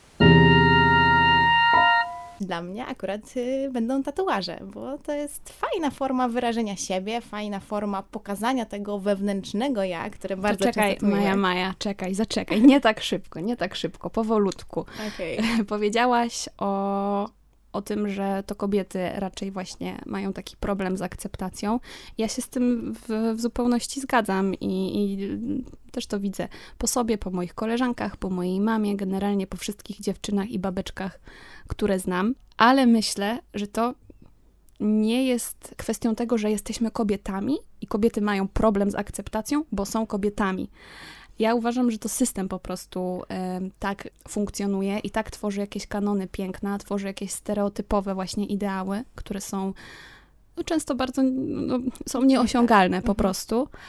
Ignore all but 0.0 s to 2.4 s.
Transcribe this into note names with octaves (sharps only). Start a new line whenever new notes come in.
E2 C3 E3 A#5 F6
F5 B5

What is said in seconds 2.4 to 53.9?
dla mnie akurat y, będą tatuaże, bo to jest fajna forma wyrażenia siebie, fajna forma pokazania tego wewnętrznego ja, które to bardzo czekaj, często Maja, Maja, czekaj, zaczekaj, nie tak szybko, nie tak szybko, powolutku. Okay. Powiedziałaś o o tym, że to kobiety raczej właśnie mają taki problem z akceptacją. Ja się z tym w, w zupełności zgadzam i, i, też to widzę po sobie, po moich koleżankach, po mojej mamie, generalnie po wszystkich dziewczynach i babeczkach, które znam, ale myślę, że to nie jest kwestią tego, że jesteśmy kobietami i kobiety mają problem z akceptacją, bo są kobietami. Ja uważam, że to system po prostu y, tak funkcjonuje i tak tworzy jakieś kanony piękna, tworzy jakieś stereotypowe właśnie ideały, które są no, często bardzo no, są nieosiągalne po mhm. prostu,